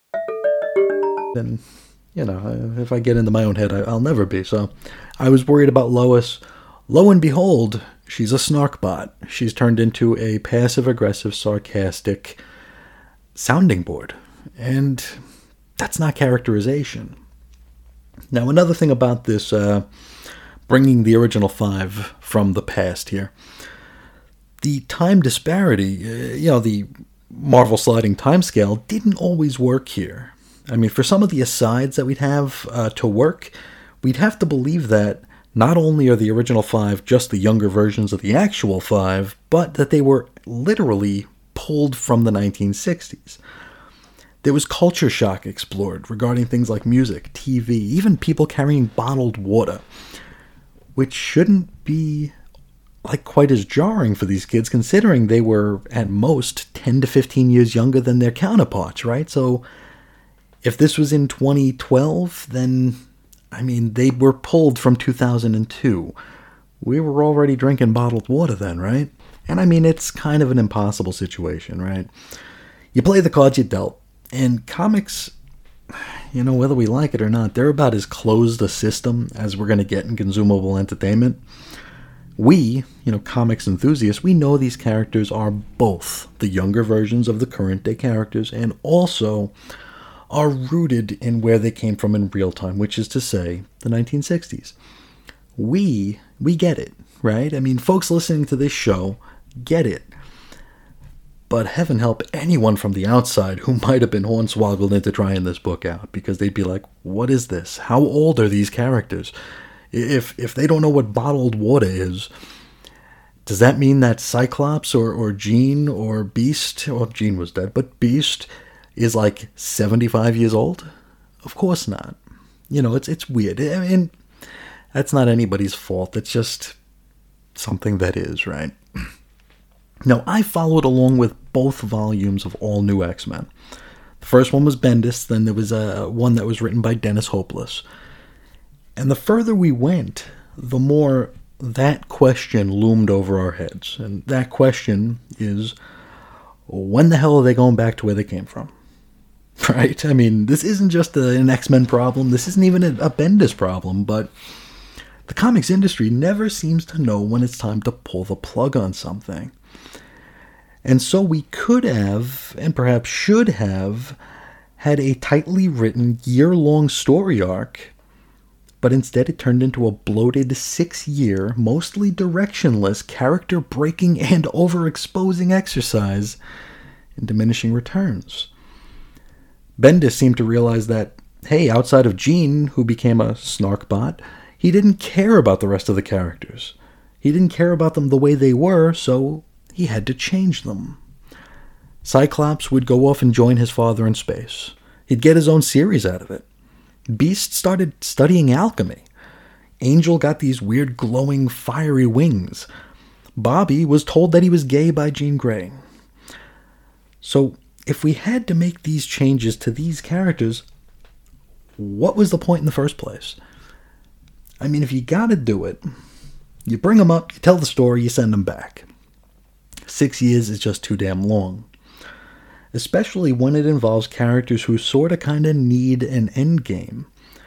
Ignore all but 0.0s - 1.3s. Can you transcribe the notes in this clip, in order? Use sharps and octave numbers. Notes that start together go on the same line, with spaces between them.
E5
A4
D5
D#5
G4
D4
A#5
A5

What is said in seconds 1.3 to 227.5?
And you know, if I get into my own head, I, will never be. So, I was worried about Lois. Lo and behold, she's a snark bot. She's turned into a passive aggressive, sarcastic sounding board, and that's not characterization. Now, another thing about this, uh, bringing the original five from the past here the time disparity, uh, you know, the Marvel sliding timescale didn't always work here. I mean, for some of the asides that we'd have uh, to work, we'd have to believe that not only are the original five just the younger versions of the actual five, but that they were literally pulled from the 1960s. There was culture shock explored regarding things like music, TV, even people carrying bottled water, which shouldn't be like quite as jarring for these kids considering they were at most 10 to 15 years younger than their counterparts, right? So if this was in 2012, then I mean, they were pulled from 2002. We were already drinking bottled water then, right? And I mean, it's kind of an impossible situation, right? You play the cards you dealt, and comics, you know, whether we like it or not, they're about as closed a system as we're going to get in consumable entertainment we, you know, comics enthusiasts, we know these characters are both the younger versions of the current day characters and also are rooted in where they came from in real time, which is to say, the 1960s. We, we get it, right? I mean, folks listening to this show get it. But heaven help anyone from the outside who might have been hornswoggled into trying this book out because they'd be like, what is this? How old are these characters? If if they don't know what bottled water is, does that mean that Cyclops or, or Jean or Beast, well, Jean was dead, but Beast is like 75 years old? Of course not. You know, it's it's weird. I mean, that's not anybody's fault. It's just something that is, right? Now, I followed along with both volumes of All New X Men. The first one was Bendis, then there was a, one that was written by Dennis Hopeless. And the further we went, the more that question loomed over our heads. And that question is when the hell are they going back to where they came from? Right? I mean, this isn't just an X Men problem, this isn't even a Bendis problem, but the comics industry never seems to know when it's time to pull the plug on something. And so we could have, and perhaps should have, had a tightly written year long story arc but instead it turned into a bloated six year, mostly directionless, character breaking and overexposing exercise in diminishing returns. Bendis seemed to realize that, hey, outside of Jean, who became a snark bot, He didn't care about the rest of the characters. He didn't care about them the way they were, so he had to change them. Cyclops would go off and join his father in space. He'd get his own series out of it. Beast started studying alchemy. Angel got these weird glowing fiery wings. Bobby was told that he was gay by Jean Grey. So, if we had to make these changes to these characters, what was the point in the first place? I mean, if you gotta do it, you bring them up, you tell the story, you send them back. Six years is just too damn long. Especially when it involves characters who sorta kinda need an endgame.